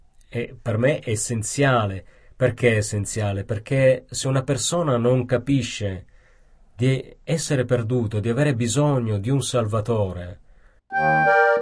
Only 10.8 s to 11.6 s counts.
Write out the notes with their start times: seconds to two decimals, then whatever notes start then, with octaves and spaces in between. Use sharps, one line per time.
10.93 D#2 G5
11.26 A#4 D5